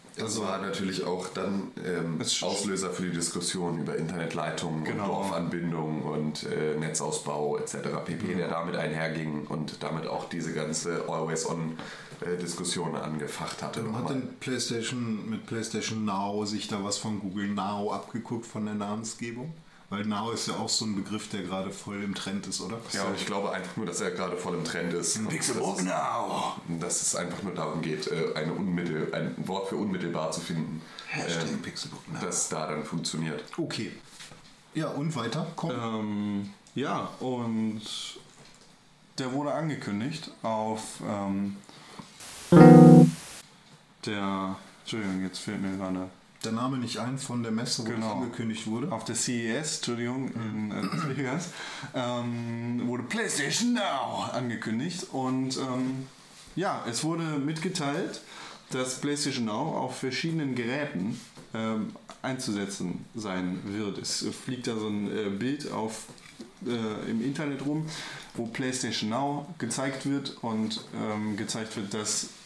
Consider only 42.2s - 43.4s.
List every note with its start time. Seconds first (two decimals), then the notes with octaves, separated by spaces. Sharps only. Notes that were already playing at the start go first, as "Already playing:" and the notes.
42.52 F3
42.56 D#3
42.60 B3